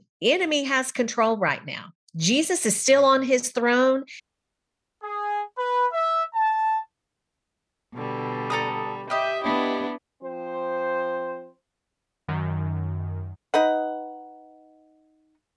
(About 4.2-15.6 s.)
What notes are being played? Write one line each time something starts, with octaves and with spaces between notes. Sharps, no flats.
G#4
B4
E5
A5
B2 D3 G3
A4 A#5 D#6
G4 D#5 E5
B3 D4 E4
F3 C4 C5
F#2 D#3
D#4 B4 F#5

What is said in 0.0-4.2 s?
enemy has control right now. Jesus is still on his throne